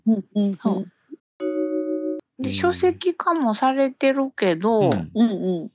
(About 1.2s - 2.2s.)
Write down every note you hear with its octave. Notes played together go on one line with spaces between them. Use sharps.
D#4 F#4 C#5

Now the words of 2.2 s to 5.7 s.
書籍化もされてるけど、うんうんうん。